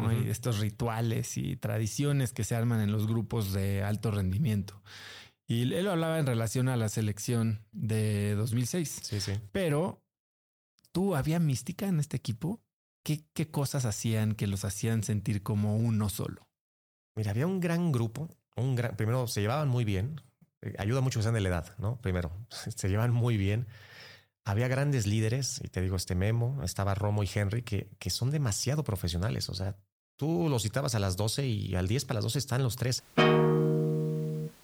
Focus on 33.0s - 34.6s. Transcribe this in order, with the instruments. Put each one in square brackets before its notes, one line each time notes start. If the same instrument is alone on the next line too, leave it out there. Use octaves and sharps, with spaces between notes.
[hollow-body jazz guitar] D#3 A#3 F#4 D#5